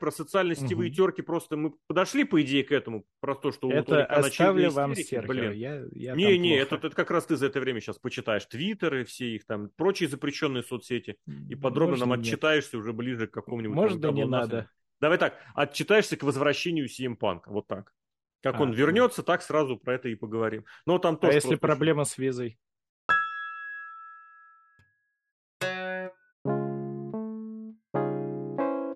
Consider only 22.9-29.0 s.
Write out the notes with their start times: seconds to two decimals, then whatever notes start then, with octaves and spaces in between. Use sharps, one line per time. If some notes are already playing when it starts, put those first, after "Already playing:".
23.09 E6 G#6
25.61 F#3
26.45 C#3 G#3 F4
27.14 A3
27.94 C#3 G3 C#4 D#4 F4 G#4
28.58 C#4 E4 B4 C5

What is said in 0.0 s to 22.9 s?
Про социально-сетевые угу. терки просто мы подошли, по идее, к этому. Про то, что это у оставлю вам Серхио. Блин. Я, я не, не, это, это как раз ты за это время сейчас почитаешь твиттеры, все их там, прочие запрещенные соцсети. И подробно Может, нам отчитаешься нет. уже ближе к какому-нибудь... Может, да не надо. Давай так, отчитаешься к возвращению CM Punk. Вот так. Как а, он вернется, так сразу про это и поговорим. Но там тоже а если проблема с визой?